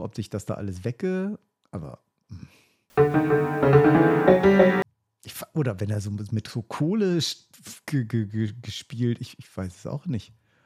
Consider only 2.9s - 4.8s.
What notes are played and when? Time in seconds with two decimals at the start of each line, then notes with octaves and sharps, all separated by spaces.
2.97 D3
3.14 D#3
3.30 D3
3.63 C#3
3.73 D3
3.84 D#3
3.95 E3
4.28 F#3
4.43 G3
4.59 F#3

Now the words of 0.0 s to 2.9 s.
ob sich das da alles wegge. Aber. hm.